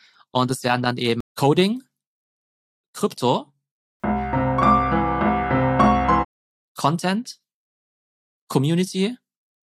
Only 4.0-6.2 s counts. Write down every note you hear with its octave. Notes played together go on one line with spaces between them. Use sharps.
C2
C3 A#5
C#6
C2 D6
E3
C2
C3
C2 C#6
E3 C6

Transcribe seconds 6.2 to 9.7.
Content, Community